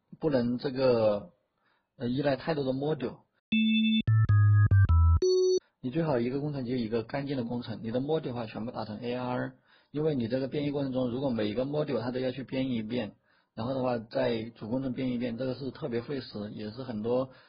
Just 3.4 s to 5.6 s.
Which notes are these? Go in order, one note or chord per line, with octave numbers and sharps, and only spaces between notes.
A3
A2
G#2
G2
E2
F#4